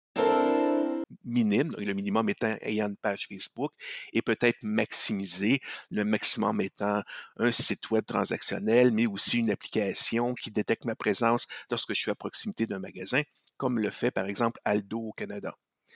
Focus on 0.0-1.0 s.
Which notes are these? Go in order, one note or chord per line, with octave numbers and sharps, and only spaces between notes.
C4 D4 E4 A4 A#4 C5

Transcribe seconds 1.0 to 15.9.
minime, le minimum étant ayant une page Facebook, et peut être maximisée, le maximum étant un site web transactionnel, mais aussi une application qui détecte ma présence lorsque je suis à proximité d'un magasin, comme le fait par exemple Aldo au Canada.